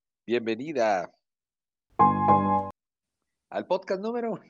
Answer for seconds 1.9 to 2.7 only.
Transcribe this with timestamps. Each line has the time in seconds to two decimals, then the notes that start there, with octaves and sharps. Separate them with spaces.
1.99 G1 G#5 C6
2.28 G2 G#5 C6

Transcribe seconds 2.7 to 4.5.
al podcast número